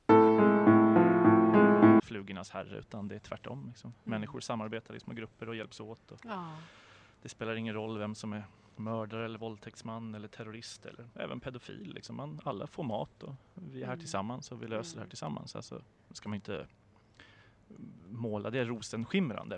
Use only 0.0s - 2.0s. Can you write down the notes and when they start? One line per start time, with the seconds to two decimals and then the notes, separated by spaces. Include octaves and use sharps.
0.09 A2 A4
0.38 G#3
0.67 A2
0.96 F3
1.25 A2
1.54 G#3
1.82 A2